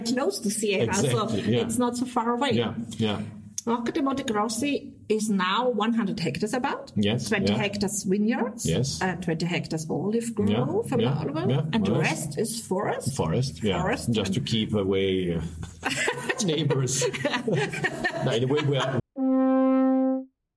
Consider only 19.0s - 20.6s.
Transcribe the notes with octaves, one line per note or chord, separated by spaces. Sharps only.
C4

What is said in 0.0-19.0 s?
close to Siena, so Exactly, yeah. it's not so far away. Yeah, yeah. Rocca de Monte Grossi is now 100 hectares about. Yes, 20 yeah. hectares vineyards. Yes. Uh, 20 hectares olive grove Yeah, from yeah, olive, yeah, and the rest is forest. Forest, yeah, Forest just to keep away uh, neighbors. no, anyway, we are,